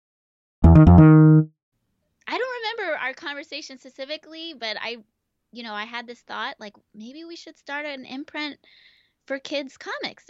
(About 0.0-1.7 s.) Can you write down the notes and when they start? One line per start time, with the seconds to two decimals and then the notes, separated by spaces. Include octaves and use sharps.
0.64 E2
0.75 D#3
0.87 F2
0.98 D#3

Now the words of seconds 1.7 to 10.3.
I don't remember our conversation specifically, but I you know, I had this thought like maybe we should start an imprint for kids comics